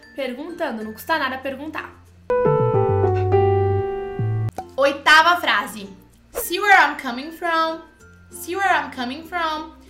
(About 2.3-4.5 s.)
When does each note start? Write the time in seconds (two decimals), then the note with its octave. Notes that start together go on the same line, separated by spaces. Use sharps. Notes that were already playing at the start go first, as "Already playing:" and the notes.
Already playing: B4
2.45 D3 A4
2.60 B2
2.74 A2 G4
2.89 G2
3.03 F#4
3.32 G4
4.19 A2